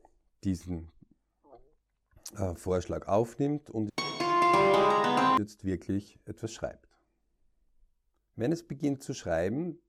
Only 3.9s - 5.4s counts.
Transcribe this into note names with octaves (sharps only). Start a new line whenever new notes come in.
C#6
F4
F5
G3
G#3
A#5
B3
C4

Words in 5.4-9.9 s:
jetzt wirklich etwas schreibt. Wenn es beginnt zu schreiben,